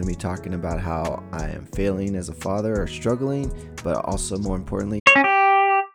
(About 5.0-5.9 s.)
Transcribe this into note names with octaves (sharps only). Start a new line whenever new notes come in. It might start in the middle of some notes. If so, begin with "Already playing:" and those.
C#5
C#4
G4